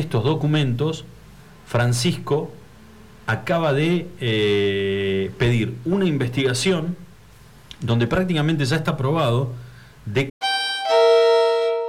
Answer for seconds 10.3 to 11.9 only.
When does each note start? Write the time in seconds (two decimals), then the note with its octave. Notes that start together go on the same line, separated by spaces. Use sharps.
10.42 G5
10.87 A#4 E5